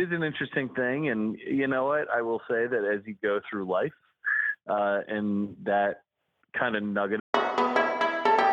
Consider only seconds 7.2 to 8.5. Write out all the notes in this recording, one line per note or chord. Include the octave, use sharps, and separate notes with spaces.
F#4
B3
E4
E4
A4
G4